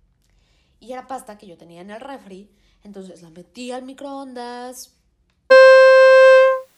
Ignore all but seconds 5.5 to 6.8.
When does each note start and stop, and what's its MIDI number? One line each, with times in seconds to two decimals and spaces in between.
5.51 6.58 72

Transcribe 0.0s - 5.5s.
Y era pasta que yo tenía en el refri, entonces la metí al microondas,